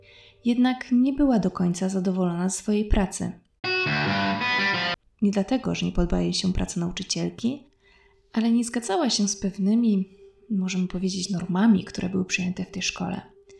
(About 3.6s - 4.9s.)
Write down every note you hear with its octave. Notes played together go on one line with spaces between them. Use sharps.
F#4
D2
G2
B3
G3
F3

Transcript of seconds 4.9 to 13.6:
Nie dlatego, że nie podoba jej się praca nauczycielki, ale nie zgadzała się z pewnymi, możemy powiedzieć, normami, które były przyjęte w tej szkole.